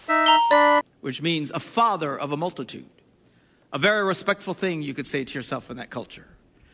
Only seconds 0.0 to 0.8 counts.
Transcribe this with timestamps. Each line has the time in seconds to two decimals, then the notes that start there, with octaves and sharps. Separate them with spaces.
0.09 D#4 E5
0.26 A#5 G7
0.51 D4 D5 B5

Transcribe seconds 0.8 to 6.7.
which means a father of a multitude. A very respectful thing you could say to yourself in that culture.